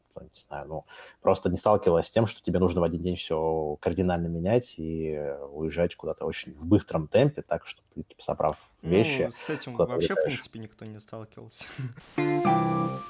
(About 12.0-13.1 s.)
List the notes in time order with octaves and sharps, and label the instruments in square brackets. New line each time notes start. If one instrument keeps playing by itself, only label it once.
[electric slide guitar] D3 [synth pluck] F4
[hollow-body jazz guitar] C2 G5 [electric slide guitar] G2 E3 [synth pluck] D6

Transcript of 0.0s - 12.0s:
не знаю, ну, просто не сталкивалась с тем, что тебе нужно в один день все кардинально менять и уезжать куда-то очень в быстром темпе, так, чтобы ты, типа, собрав вещи... Ну, с этим вообще, летаешь. в принципе, никто не сталкивался.